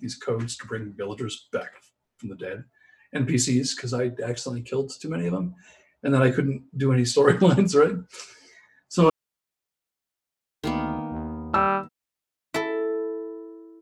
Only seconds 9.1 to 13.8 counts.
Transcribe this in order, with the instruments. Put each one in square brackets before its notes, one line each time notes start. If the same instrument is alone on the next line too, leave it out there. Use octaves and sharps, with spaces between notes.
[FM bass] D2 [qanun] D#3 A#3 B3
[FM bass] D#2
[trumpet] G3 [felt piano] E6
[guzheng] E4 A4